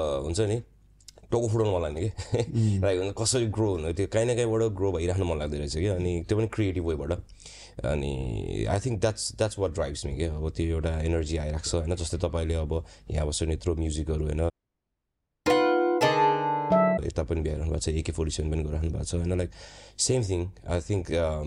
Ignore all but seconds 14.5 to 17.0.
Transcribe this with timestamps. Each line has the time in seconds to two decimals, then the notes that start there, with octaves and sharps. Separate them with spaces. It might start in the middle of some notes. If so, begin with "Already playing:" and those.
15.46 D#4 F4 B4 F#5
16.01 D3 G#4 A#4 D#5 A5
16.70 F#3 E5